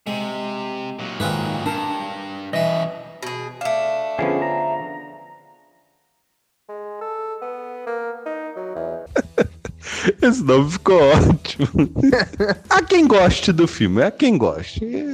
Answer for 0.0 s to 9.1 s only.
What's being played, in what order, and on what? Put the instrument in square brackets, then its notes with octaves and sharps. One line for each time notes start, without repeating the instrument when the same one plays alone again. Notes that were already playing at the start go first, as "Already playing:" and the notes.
[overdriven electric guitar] C3 [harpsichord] G#3
[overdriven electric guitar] A#2 F#3
[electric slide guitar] G#2 D#3 [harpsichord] F4 G#4 B4
[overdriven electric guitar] G2 [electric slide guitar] D4 A5 A#5 [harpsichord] A#4
[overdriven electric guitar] F#2 B2 [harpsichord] E3 E5 [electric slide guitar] D#5
[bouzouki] B2 G#4
[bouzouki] A3 D4 [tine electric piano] F5
[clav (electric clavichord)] D3 F3 B3 [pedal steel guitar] C#4 G#4
[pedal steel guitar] A#5
[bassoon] G#3
A4
B3
A#3
D#4
F#3
E2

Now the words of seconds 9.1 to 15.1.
Esse nome ficou ótimo. a quem goste do filme, a quem goste.